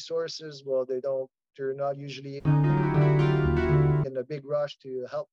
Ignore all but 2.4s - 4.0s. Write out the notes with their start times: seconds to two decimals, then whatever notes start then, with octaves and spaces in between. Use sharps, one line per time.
2.45 D3 C#4 D#4
2.63 D#4 F4
2.69 F#3
2.77 G4
2.83 E4 F#4
2.94 D3 G4
3.01 E4 F#4
3.19 F#3 F4 G4
3.44 D#2
3.56 E4 F#4
3.69 D3